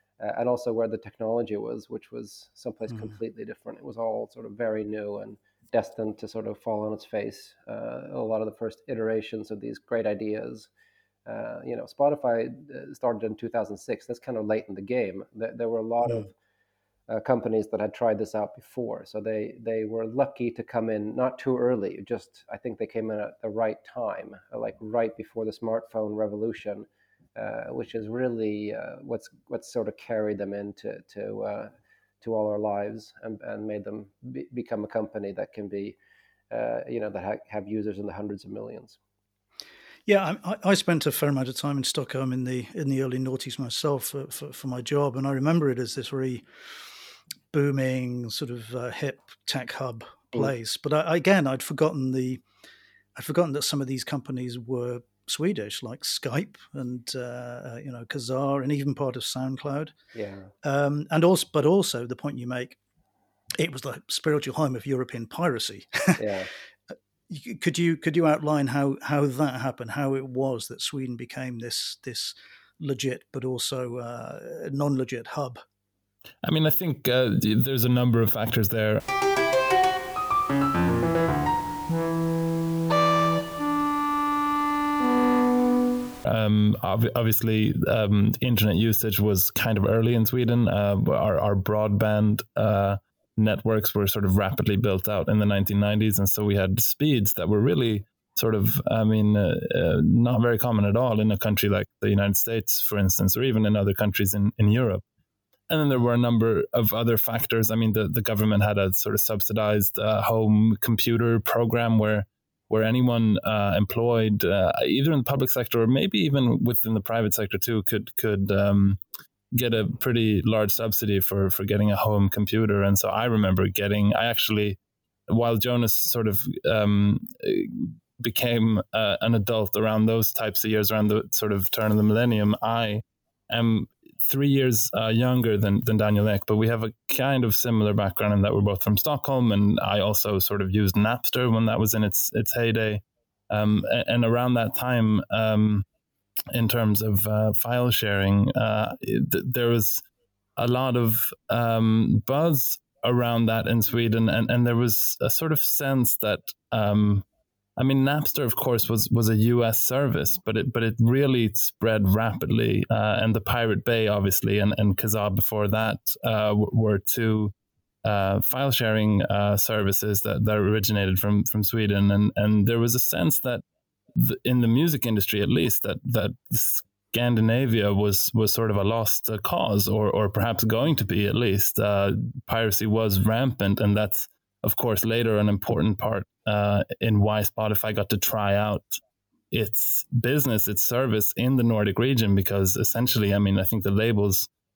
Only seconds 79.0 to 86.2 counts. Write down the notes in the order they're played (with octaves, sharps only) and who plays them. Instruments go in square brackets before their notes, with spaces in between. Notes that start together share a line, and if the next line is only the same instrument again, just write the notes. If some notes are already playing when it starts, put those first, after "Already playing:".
[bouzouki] G4
G4
E4
C5
F#4
F#4
[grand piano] D#6
D6
C#3
E6
F2
A#2
E3
E3
D2
A#5
[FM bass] E3
[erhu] D5
[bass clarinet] D4
[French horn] B3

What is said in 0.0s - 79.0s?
uh, and also where the technology was, which was someplace mm. completely different. It was all sort of very new and destined to sort of fall on its face. Uh, a lot of the first iterations of these great ideas uh, you know, Spotify uh, started in 2006. That's kind of late in the game. There, there were a lot mm. of uh, companies that had tried this out before, so they they were lucky to come in not too early. Just I think they came in at the right time, uh, like right before the smartphone revolution, uh, which is really uh, what's what's sort of carried them into to to all our lives and, and made them be, become a company that can be, you know, that ha- have users in the hundreds of millions. Yeah, I, I, spent a fair amount of time in Stockholm in the in the early noughties myself for, for, for my job, and I remember it as this very booming sort of uh, hip tech hub mm. place. Mm. But I, again, I'd forgotten the I'd forgotten that some of these companies were Swedish, like Skype and uh, uh you know Kazaa, and even part of SoundCloud. Yeah, um, and also, but also the point you make, it was the spiritual home of European piracy. Yeah. Could you could you outline how how that happened? How it was that Sweden became this this legit but also uh, non legit hub? I mean, I think uh, there's a number of factors there.